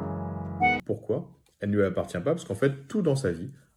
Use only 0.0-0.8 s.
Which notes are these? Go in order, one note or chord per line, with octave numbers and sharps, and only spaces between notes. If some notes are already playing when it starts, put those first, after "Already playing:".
Already playing: F#2 C#3 E3 G#3
D#3 G#3 B3 F#5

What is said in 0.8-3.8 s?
Pourquoi? Elle ne lui appartient pas parce qu'en fait, tout dans sa vie